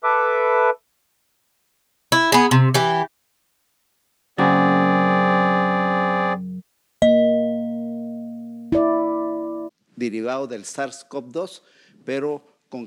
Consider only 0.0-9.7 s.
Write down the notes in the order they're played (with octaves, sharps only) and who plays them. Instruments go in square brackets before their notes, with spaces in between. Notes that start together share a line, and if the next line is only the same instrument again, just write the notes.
[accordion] A4 B4 E5 D6
[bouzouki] E4
B3 G#4
C3
E3 G4
[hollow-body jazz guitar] F#2 C#3 F#4 [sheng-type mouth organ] C4 G#4 D5
[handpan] A#3 [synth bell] D#5
[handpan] E4 D5